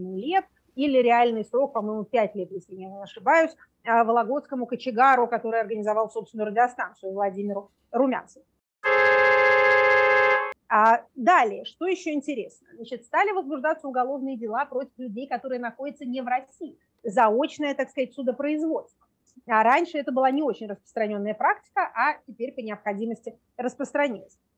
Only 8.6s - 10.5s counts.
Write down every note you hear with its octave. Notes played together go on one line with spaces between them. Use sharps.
G#4 A4 C5 C#5